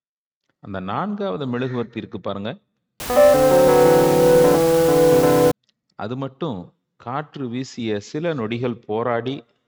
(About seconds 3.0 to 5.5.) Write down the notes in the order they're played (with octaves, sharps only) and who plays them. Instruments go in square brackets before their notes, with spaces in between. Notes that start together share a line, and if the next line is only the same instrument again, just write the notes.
[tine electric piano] B3
[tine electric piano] C4 [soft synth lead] D5
[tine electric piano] D3 [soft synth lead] C5
[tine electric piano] F#3 [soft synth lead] C5
[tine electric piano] F#3 [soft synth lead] B4
[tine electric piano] E3
D3
E3
D3
C3
[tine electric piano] D3 [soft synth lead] B4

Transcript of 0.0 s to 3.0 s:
அந்த நான்காவது மெழுகுவர்த்தி இருக்கு பாருங்க.